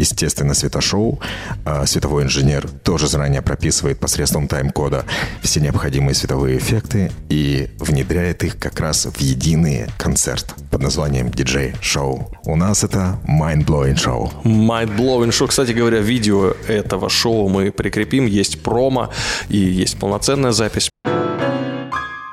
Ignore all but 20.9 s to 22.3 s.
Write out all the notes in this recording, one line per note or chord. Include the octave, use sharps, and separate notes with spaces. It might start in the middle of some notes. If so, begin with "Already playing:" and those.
G#2 B2 D3 E3 F3 E4
C3 E3 B3 C#4
C6 D6 D#6 G#6